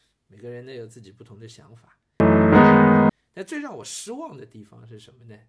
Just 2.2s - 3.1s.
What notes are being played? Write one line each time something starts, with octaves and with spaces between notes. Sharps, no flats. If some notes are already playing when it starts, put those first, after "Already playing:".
Already playing: F#2 E3 A3 D#4
D#3 G#3 B3 D#4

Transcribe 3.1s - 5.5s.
但最让我失望的地方是什么呢？